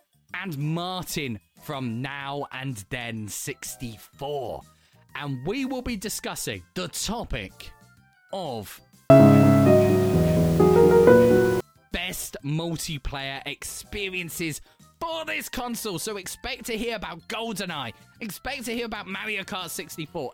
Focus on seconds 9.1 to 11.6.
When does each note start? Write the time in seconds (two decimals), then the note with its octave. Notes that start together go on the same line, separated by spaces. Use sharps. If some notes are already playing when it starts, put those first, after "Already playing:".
Already playing: C#3 E5
9.20 G#2
9.43 G#2
9.66 F#3 D#5
9.90 F#3
10.13 E2
10.36 E2
10.60 F#3 G#4
10.76 A#4
10.83 F#3
10.91 A#4
11.07 A#2 B4
11.31 F#3